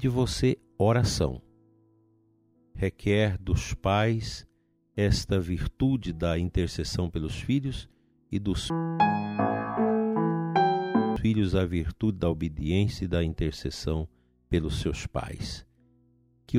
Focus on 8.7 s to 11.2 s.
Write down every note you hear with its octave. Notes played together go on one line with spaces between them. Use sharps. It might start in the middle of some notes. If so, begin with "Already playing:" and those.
Already playing: E3
G#2 G#5
A1
A3
E3
F#3 G5
A2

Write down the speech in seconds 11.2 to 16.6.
filhos a virtude da obediência e da intercessão pelos seus pais. Que